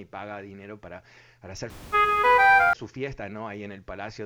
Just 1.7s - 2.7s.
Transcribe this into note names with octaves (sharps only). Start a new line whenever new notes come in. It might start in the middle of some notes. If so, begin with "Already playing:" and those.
G#4
G#4
B4
G5
F5